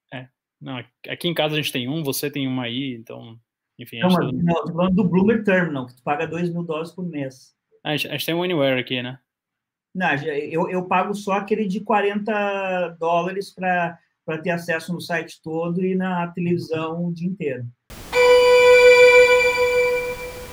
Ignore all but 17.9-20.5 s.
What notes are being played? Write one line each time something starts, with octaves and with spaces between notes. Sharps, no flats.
B4 D7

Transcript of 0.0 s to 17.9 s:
Não, aqui em casa a gente tem um, você tem uma aí, então, enfim. Não, mas, não, tô falando do Bloomberg Terminal, que tu paga 2 mil dólares por mês. A, gente, a gente tem um Anywhere aqui, né? Não, eu, eu pago só aquele de 40 dólares para ter acesso no site todo e na televisão o dia inteiro,